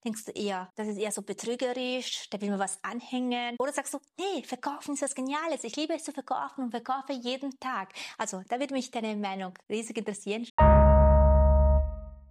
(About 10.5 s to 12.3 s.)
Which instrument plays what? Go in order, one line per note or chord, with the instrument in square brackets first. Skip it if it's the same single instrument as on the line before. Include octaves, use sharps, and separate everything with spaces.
[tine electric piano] G1 C#2 D#5 A#5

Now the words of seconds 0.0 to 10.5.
Denkst du eher, das ist eher so betrügerisch, da will man was anhängen? Oder sagst du, nee, verkaufen ist was Geniales, ich liebe es zu verkaufen und verkaufe jeden Tag. Also, da würde mich deine Meinung riesig interessieren.